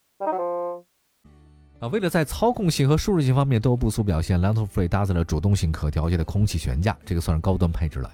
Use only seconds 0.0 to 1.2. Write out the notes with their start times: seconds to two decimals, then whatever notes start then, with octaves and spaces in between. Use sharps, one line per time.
0.21 G3
0.26 D#4
0.32 F#3
0.38 F3